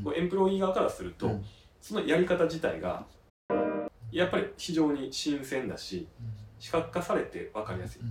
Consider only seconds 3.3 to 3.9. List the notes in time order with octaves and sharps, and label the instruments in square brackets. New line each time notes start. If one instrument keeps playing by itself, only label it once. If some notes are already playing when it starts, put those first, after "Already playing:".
[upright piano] G3 A#3 D#4